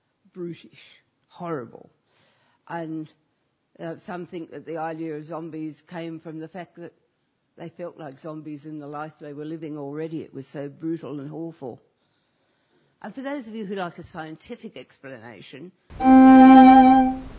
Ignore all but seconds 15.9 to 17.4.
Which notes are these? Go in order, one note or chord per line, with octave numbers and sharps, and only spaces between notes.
C4 G5